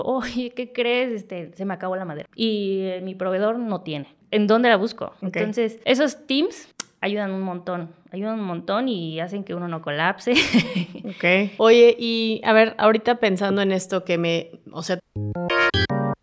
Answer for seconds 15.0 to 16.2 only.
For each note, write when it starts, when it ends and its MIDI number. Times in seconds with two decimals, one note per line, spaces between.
15.16 15.32 44
15.35 15.48 53
15.50 15.69 65
15.50 15.69 70
15.50 15.69 73
15.50 15.69 75
15.74 15.85 41
15.74 15.85 44
15.74 15.85 67
15.74 15.85 91
15.74 15.85 92
15.90 16.13 49
15.90 16.13 55
15.90 16.13 58